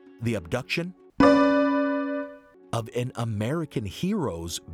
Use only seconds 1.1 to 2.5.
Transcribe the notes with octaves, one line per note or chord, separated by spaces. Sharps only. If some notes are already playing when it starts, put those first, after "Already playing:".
C#4 B4 D5